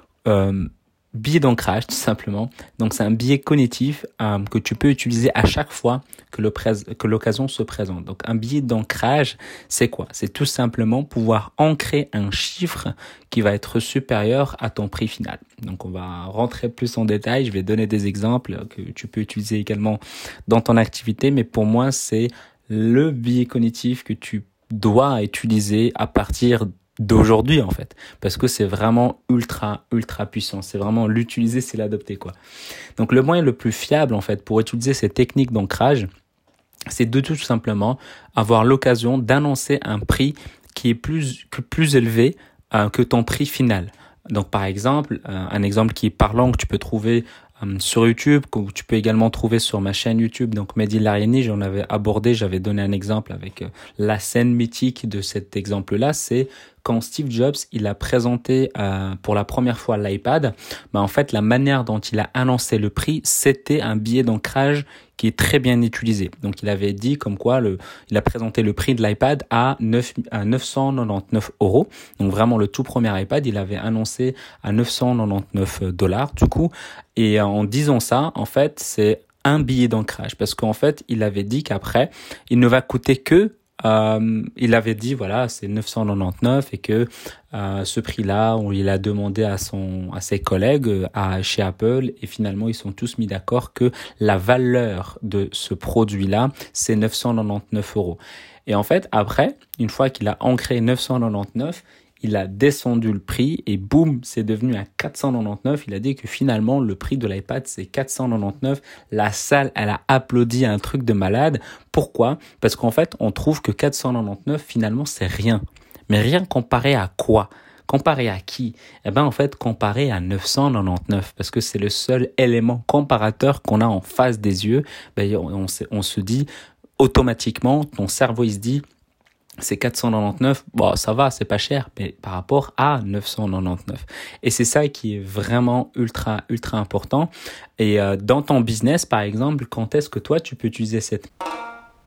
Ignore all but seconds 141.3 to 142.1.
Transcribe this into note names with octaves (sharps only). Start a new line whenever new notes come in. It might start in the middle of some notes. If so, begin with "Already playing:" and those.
F#3
E3
A#3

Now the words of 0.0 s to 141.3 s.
Euh, billet d'ancrage tout simplement. Donc c'est un billet cognitif euh, que tu peux utiliser à chaque fois que l'occasion se présente. Donc un billet d'ancrage, c'est quoi? C'est tout simplement pouvoir ancrer un chiffre qui va être supérieur à ton prix final. Donc on va rentrer plus en détail, je vais donner des exemples que tu peux utiliser également dans ton activité, mais pour moi c'est le billet cognitif que tu dois utiliser à partir d'aujourd'hui en fait. Parce que c'est vraiment ultra ultra puissant. C'est vraiment l'utiliser c'est l'adopter quoi. Donc le moyen le plus fiable en fait pour utiliser ces techniques d'ancrage c'est de tout simplement avoir l'occasion d'annoncer un prix qui est plus plus élevé euh, que ton prix final. Donc par exemple euh, un exemple qui est parlant que tu peux trouver euh, sur YouTube, que tu peux également trouver sur ma chaîne YouTube. Donc Mehdi Lariani, j'en avais abordé, j'avais donné un exemple avec la scène mythique de cet exemple-là, c'est quand Steve Jobs il a présenté euh, pour la première fois l'iPad, bah en fait la manière dont il a annoncé le prix, c'était un billet d'ancrage qui est très bien utilisé. Donc il avait dit comme quoi le, il a présenté le prix de l'iPad à, 9, à 999 euros. Donc vraiment le tout premier iPad, il avait annoncé à 999 dollars du coup. Et en disant ça, en fait, c'est un billet d'ancrage parce qu'en fait, il avait dit qu'après, il ne va coûter que euh, il avait dit voilà c'est 999 et que euh, ce prix-là on il a demandé à son à ses collègues euh, à chez Apple et finalement ils sont tous mis d'accord que la valeur de ce produit-là c'est 999 euros. Et en fait après une fois qu'il a ancré 999 il a descendu le prix et boum, c'est devenu à 499. Il a dit que finalement, le prix de l'iPad, c'est 499. La salle, elle a applaudi un truc de malade. Pourquoi? Parce qu'en fait, on trouve que 499, finalement, c'est rien. Mais rien comparé à quoi? Comparé à qui? Eh ben en fait comparé à 999 parce que c'est le seul élément comparateur qu'on a en face des yeux. Ben, on, on se dit automatiquement, ton cerveau il se dit c'est 499, bon, ça va, c'est pas cher, mais par rapport à 999. Et c'est ça qui est vraiment ultra, ultra important. Et euh, dans ton business, par exemple, quand est-ce que toi, tu peux utiliser cette